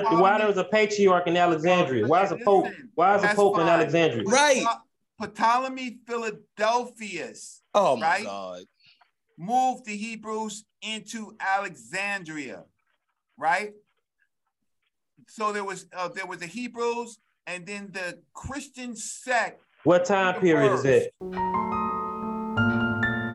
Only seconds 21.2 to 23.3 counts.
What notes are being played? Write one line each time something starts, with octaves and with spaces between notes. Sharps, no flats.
F#3
A#5
A3 C6
D#6
A3
A3
A#2 F6
F6
A#2
A6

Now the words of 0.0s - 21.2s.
Why there was a patriarch in Alexandria? Why is a pope? Why is a that's pope in. Alexandria? Right. Ptolemy Philadelphus Oh my Right? God. moved the Hebrews into Alexandria, right? So there was uh, there was the Hebrews, and then the Christian sect. What time The period is worst. that?